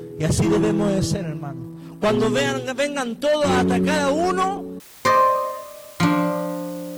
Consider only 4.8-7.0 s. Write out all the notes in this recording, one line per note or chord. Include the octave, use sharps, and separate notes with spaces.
C5 D5 D#5
F3 D4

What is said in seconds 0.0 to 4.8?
Y así debemos de ser, hermano. Cuando vean, vengan todos a atacar a uno,